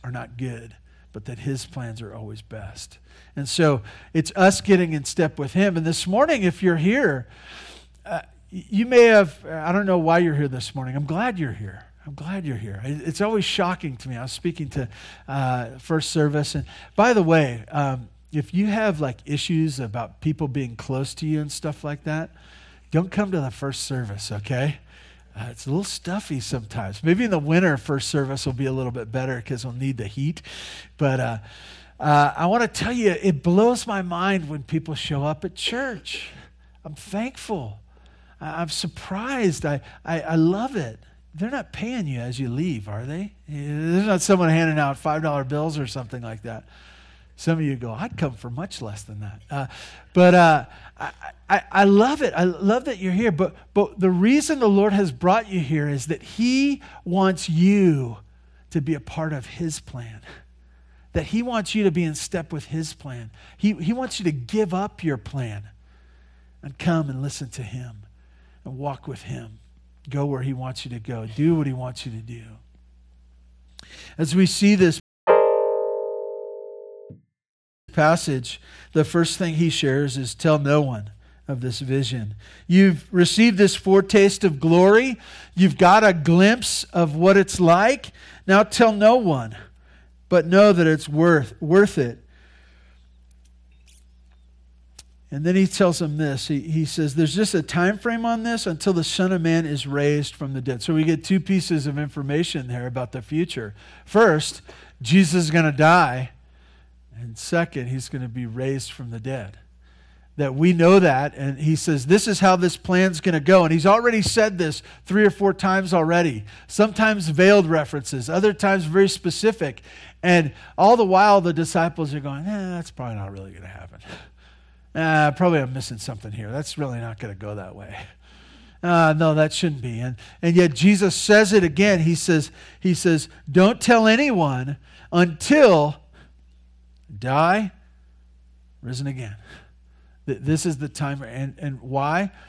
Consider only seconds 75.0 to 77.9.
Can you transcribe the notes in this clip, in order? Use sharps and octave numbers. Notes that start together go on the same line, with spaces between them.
G#4 A#4 C5 D5 D#5 A5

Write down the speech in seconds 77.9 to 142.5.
passage, the first thing he shares is tell no one of this vision. You've received this foretaste of glory. You've got a glimpse of what it's like. Now tell no one, but know that it's worth, worth it. And then he tells him this. He, he says, There's just a time frame on this until the Son of Man is raised from the dead. So we get two pieces of information there about the future. First, Jesus is going to die and second, he's going to be raised from the dead. That we know that. And he says, This is how this plan's going to go. And he's already said this three or four times already. Sometimes veiled references, other times very specific. And all the while, the disciples are going, eh, That's probably not really going to happen. Uh, probably I'm missing something here. That's really not going to go that way. Uh, no, that shouldn't be. And, and yet Jesus says it again. He says, he says, Don't tell anyone until die, risen again. This is the time. And, and why?